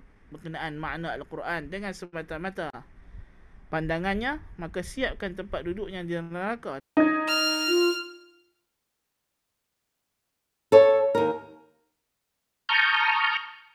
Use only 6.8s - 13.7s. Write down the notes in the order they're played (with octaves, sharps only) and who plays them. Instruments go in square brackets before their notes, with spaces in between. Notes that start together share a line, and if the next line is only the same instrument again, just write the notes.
[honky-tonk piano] D#4 G#6
[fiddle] F6
[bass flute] F4
[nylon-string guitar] A4 C#5
D#2 A#4
[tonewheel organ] A5 A#5 C#6 D#6 F6 G6